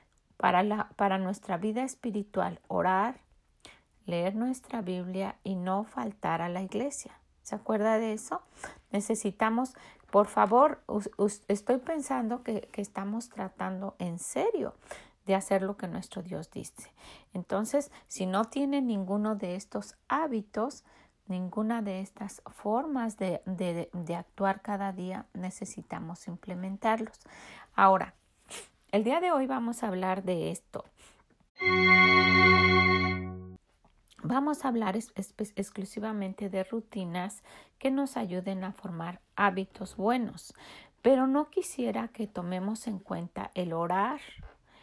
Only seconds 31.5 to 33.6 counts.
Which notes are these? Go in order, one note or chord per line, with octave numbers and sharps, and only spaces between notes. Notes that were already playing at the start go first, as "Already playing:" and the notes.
F#2 F#4 C#6 C7